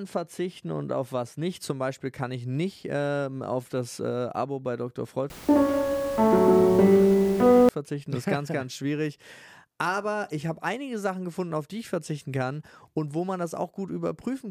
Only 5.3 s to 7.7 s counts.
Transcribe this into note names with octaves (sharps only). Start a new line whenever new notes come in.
D4
C#4
A3
F#3
F#3
G3
B3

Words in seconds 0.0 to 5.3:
verzichten und auf was nicht. Zum Beispiel kann ich nicht ähm, auf das äh, Abo bei Dr. Freud